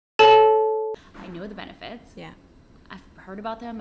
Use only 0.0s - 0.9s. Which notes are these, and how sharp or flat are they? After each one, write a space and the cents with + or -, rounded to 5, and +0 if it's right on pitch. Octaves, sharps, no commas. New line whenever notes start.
A4 -10 C#5 +0 A5 -20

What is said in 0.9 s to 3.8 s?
I know the benefits. Yeah. I've heard about them.